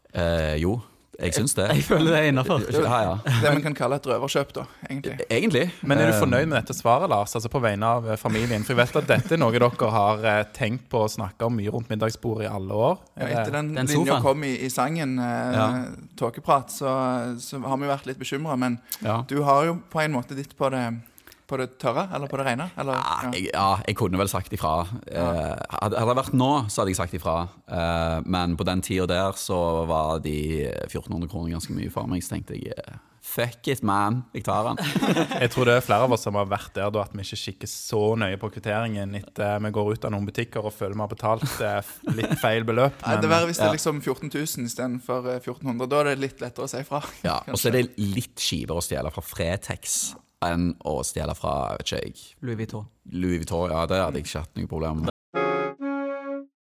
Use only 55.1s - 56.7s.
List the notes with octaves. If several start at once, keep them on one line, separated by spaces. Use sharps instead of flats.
D3 F3 C#4 F#4 G#4
C#4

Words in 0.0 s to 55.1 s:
Eh, jo. Jeg syns det. Jeg føler det er innafor. Ja, ja. Det man kan kalle et røverkjøp, da, egentlig. Egentlig. Men er du Eh, fornøyd med dette svaret, Lars? Altså på vegne av eh, familien? For jeg vet at dette er noe dere har eh, tenkt på å snakke om mye rundt middagsbordet i alle år. Ja, etter den, Den linja kom i, i sangen, eh, Ja. Tåkeprat, så, så har vi vært litt bekymra. Men Ja. du har jo på en måte ditt på det, på det tørre, eller på det rene. Eller, Ja, ja. jeg, ja, jeg kunne vel sagt ifra. Eh, hadde det vært nå, så hadde jeg sagt ifra. Eh, men på den tida der så var de 1400 kroner ganske mye for meg. Så tenkte jeg eh, fuck it, man. Jeg tar den. Jeg tror det er flere av oss som har vært der da, at vi ikke kikker så nøye på kvitteringen etter vi går ut av noen butikker og føler vi har betalt litt feil beløp. Nei, det er verre hvis det er liksom 14 000 istedenfor eh, 1400. Da er det litt lettere å si fra. Ja, og så er det litt kjipere å stjele fra Fretex enn å stjele fra vet ikke jeg, Louis Vuitton. Louis Vuitton. Ja, det hadde jeg ikke hatt noe problem med.